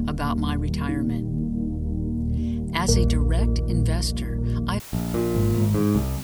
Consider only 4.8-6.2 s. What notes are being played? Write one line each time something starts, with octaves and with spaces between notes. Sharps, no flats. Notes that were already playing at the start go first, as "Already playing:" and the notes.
A#1
A#2
G#1
G#1
G#2
C2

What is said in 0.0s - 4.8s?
about my retirement. As a direct investor, I